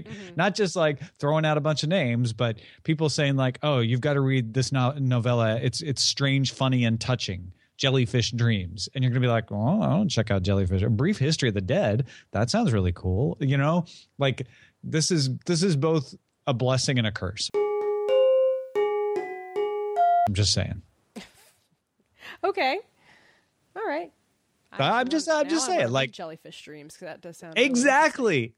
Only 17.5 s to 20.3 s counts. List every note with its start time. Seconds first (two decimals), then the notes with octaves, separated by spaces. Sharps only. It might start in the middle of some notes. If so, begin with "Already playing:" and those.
17.54 G#4
17.81 G#4
18.09 C5
18.75 G#4
19.16 F#4
19.56 G#4
19.96 F5